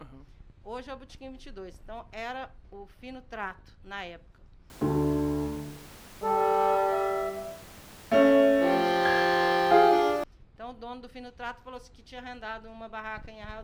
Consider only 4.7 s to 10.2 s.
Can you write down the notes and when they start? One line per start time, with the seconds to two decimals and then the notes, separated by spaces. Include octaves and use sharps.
4.81 D2 D3 A3
6.23 G3 A4
6.92 E5
8.11 A3 C#4
8.61 F3 G4
9.05 G#6
9.70 F4 G#4
9.91 D4